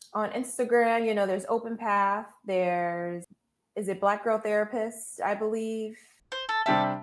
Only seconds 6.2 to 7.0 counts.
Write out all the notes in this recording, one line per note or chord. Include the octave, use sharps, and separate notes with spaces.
C5
A4
C3 G3 D4 G4 A4 E5